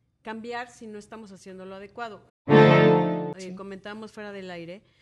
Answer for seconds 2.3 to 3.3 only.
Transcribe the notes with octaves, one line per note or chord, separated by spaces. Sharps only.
D3 F3 A3 D#4 A4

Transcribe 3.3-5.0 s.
Eh, comentábamos fuera del aire,